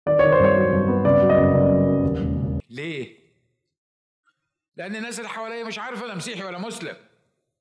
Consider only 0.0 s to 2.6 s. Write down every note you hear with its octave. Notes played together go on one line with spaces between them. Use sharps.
D#3 D5
D#3 C#5
C5
G2 C#5
F#3
G2
B3
C#3 D5
F#3
D#5
F#1
C#3 D5
F#3
F#2
D#2
E1
C#3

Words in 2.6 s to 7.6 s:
ليه؟ لأن الناس اللي حواليا مش عارفة أنا مسيحي ولا مسلم.